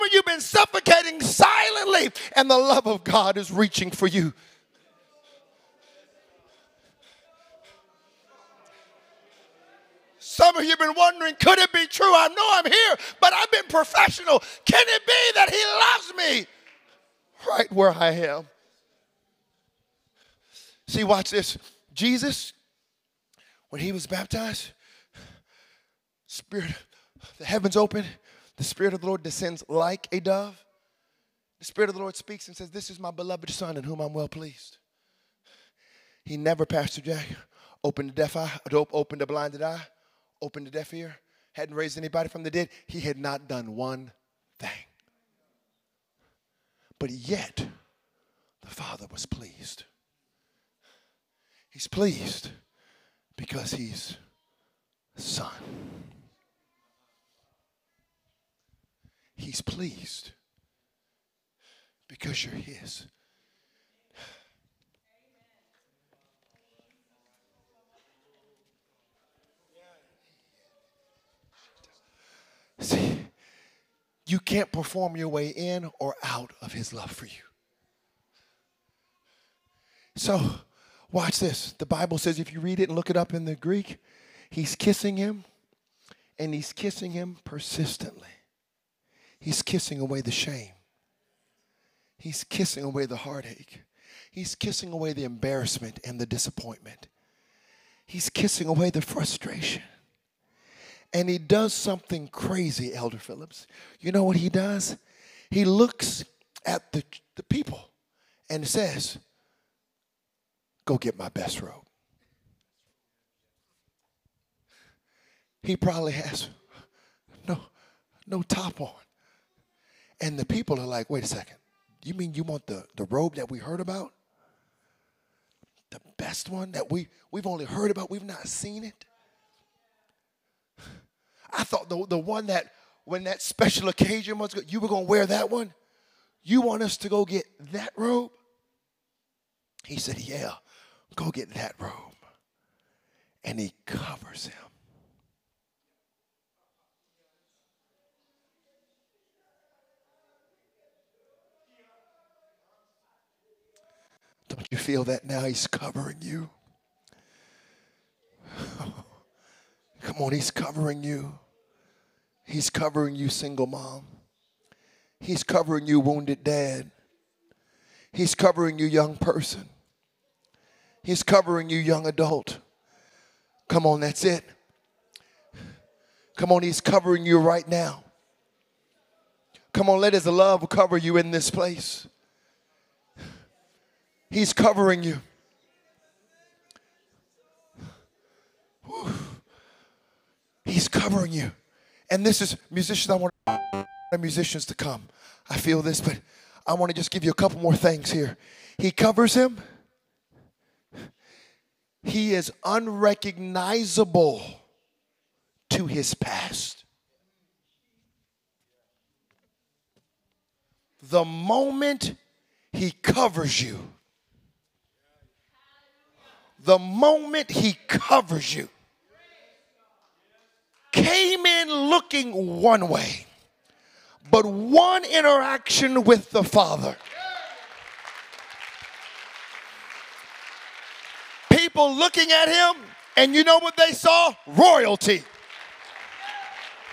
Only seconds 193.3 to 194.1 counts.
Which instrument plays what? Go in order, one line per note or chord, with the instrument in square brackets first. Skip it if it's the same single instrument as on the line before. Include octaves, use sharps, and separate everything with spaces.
[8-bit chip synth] A2 A3 [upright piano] G5
[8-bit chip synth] G2 G3